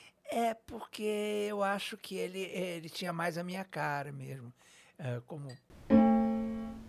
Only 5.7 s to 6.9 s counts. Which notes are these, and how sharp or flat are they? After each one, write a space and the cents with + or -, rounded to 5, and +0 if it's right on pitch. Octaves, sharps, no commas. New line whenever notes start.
A3 +25 C4 +40